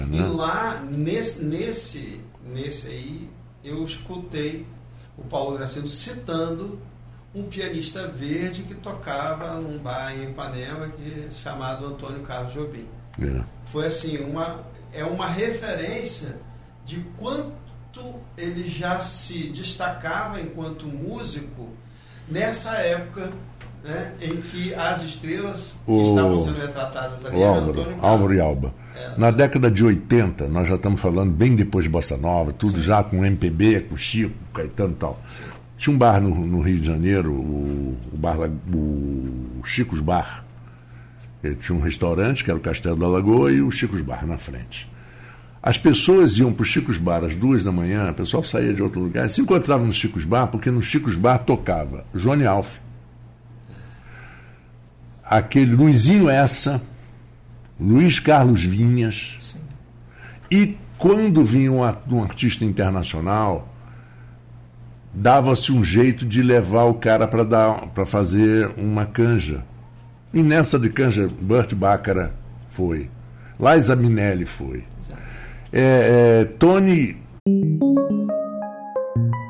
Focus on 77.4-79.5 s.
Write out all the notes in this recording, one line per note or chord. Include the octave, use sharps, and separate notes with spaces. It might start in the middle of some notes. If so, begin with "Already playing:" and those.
G3
D#3
C#4
C#5
G#3
D#5
G#5
C5
A#2
B5